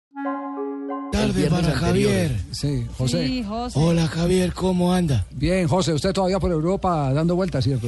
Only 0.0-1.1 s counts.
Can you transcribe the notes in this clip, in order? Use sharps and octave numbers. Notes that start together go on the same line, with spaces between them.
C#4
C#5 F#5 C6
C#4
G#4
C#5 F#5 C6